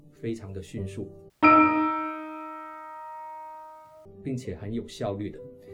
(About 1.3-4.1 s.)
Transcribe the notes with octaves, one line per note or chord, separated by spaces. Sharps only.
D#4 E6 D7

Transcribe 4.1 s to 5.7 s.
并且很有效率的，